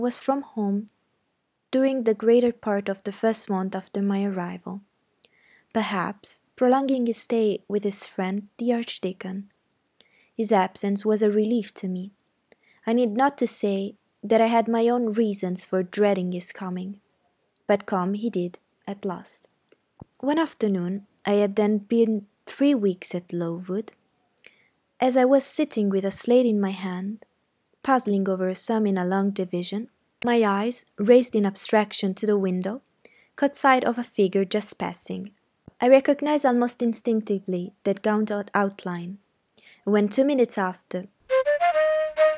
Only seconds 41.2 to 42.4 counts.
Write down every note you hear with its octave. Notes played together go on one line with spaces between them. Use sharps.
C5
D5
F5
D#5
D#5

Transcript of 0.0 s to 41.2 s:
was from home during the greater part of the first month after my arrival, perhaps prolonging his stay with his friend the Archdeacon. His absence was a relief to me. I need not to say that I had my own reasons for dreading his coming, but come he did at last. One afternoon I had then been three weeks at Lowood as I was sitting with a slate in my hand, puzzling over a sum in a long division, my eyes, raised in abstraction to the window, caught sight of a figure just passing. I recognized almost instinctively that gaunt outline. When two minutes after,